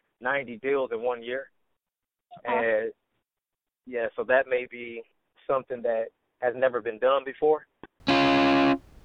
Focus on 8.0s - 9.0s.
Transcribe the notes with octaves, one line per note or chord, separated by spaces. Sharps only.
C#4 F4